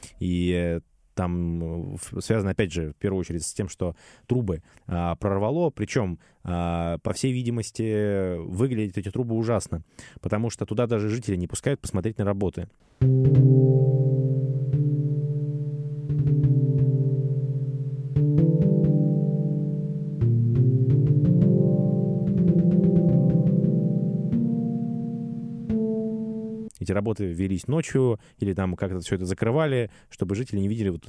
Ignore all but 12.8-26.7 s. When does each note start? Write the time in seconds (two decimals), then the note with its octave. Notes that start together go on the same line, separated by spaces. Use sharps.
13.02 C3
13.25 D3
13.35 C3
14.73 D3
16.09 D3
16.19 C3
16.27 D3
16.43 C3
16.78 C3
18.16 D3
18.38 E3
18.62 G3
18.84 D3
20.21 A#2
20.55 C3
20.90 D3
21.07 D3
21.25 F3
21.42 G3
22.27 G3
22.38 F3
22.48 E3
22.59 F3
22.71 G3
22.84 F3
22.96 E3
23.09 C3
23.13 D3
23.30 E3
23.47 G3
23.64 A3
24.32 A#3
25.70 A3